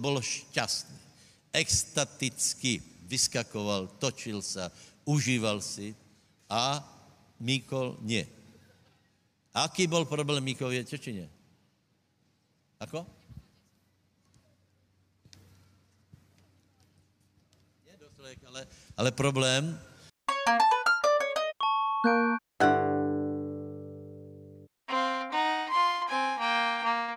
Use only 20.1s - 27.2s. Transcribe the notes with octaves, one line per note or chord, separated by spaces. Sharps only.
C#5
A#3
A5
B4
F6
D5
C#5
D#5
A5 C#6
A#3 F#6 G6 D7
G2 D3 E4 F#5
C4 F5
D#4 F#5
F4 C6
C4 G#5
A#3 G5
A#3